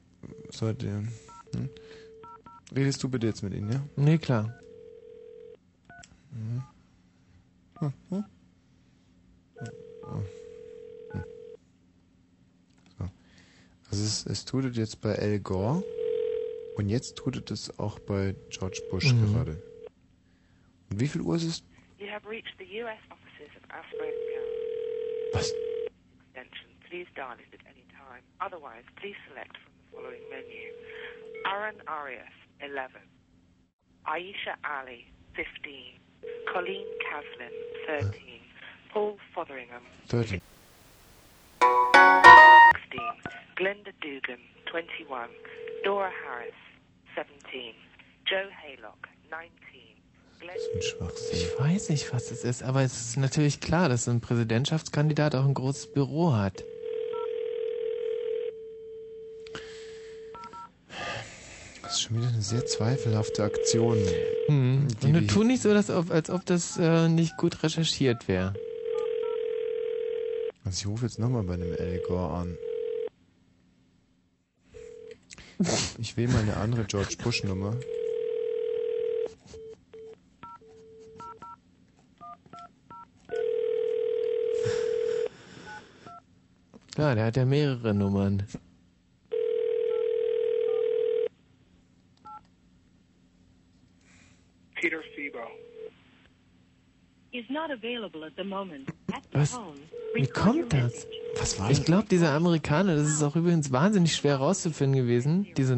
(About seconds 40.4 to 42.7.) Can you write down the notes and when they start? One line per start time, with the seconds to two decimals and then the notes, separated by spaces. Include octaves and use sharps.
41.61 B2
41.94 F#3 C#4 F#5
42.24 B3 F4 F#4 A#5
42.37 D#5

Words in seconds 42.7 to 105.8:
16. Glenda Dugan, 21. Dora Harris, 17. Joe Haylock, 19. Glenn Ich weiß nicht, was es ist, aber es ist natürlich klar, dass ein Präsidentschaftskandidat auch ein großes Büro hat. Das ist schon wieder eine sehr zweifelhafte Aktion. Hm. Und du tu nicht so, dass, als ob das äh, nicht gut recherchiert wäre. Also ich rufe jetzt nochmal bei einem Al Gore an. Ich wähle mal eine andere George Bush Nummer. Klar, der hat ja mehrere Nummern. Peter Febo. Is not available at the moment. At the Was? tone, Wie kommt das? Was war Ich glaube, dieser Amerikaner, das ist auch übrigens wahnsinnig schwer rauszufinden gewesen, diese